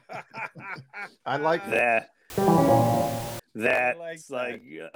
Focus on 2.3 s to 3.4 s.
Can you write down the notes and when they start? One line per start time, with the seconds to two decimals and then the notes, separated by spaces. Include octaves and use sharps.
2.38 G3
2.48 E3
2.58 C#4
2.68 A#2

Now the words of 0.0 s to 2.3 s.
I like that.